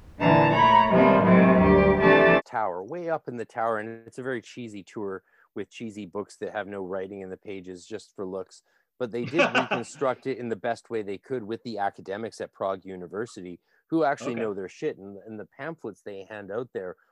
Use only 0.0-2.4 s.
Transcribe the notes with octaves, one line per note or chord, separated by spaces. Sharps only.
A#2 D3 E3 A5 A#5
A3 C#5 A#5 B5
C3 D#3 F3 G3 G#3 B3
A2 C3 D#3 F#3 G#3
D2 G2 G4
C3 E3 A3 D4 G4 A5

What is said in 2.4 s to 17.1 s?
tower, way up in the tower. And it's a very cheesy tour with cheesy books that have no writing in the pages just for looks. But they did reconstruct it in the best way they could with the academics at Prague University who actually okay. know their shit. And, and the pamphlets they hand out there